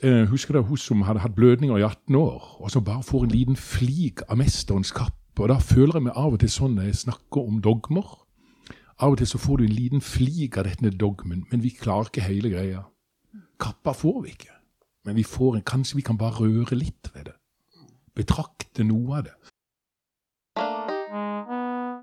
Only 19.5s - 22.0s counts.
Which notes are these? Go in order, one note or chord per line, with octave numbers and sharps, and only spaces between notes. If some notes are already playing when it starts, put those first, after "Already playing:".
A3 A#3 D4
D#4 G4
G#3
B3